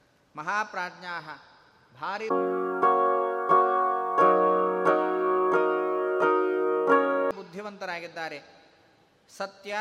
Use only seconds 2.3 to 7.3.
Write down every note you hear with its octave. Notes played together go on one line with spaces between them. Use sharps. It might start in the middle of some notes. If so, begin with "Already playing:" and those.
Already playing: F#3 A#3 C#4
A#3 F#4 C#5
A#3 F#4 C#5
F#3 D#4 A#4 C#5
F#3 D#4 A#4 C#5
D#4 A#4 D#5
D#4 A#4 D#5
C#4 A#4 C#5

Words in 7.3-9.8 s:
ಬುದ್ಧಿವಂತರಾಗಿದ್ದಾರೆ. ಸತ್ಯ